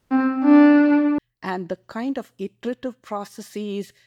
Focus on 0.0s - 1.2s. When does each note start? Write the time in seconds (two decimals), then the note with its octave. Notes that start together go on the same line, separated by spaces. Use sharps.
0.11 C4
0.44 D4